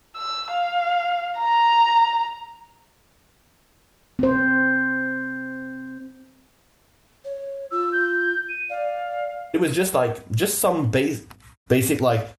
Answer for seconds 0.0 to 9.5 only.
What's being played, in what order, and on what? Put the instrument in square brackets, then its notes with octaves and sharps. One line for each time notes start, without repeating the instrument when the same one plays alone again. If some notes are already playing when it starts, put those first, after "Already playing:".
[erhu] E6
F5
A#5
[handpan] C4 C5
[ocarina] C#5
[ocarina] F4 [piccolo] E6
[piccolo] G6
D#7
[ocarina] D5 [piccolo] F5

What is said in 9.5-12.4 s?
it was just like just some base, basic like,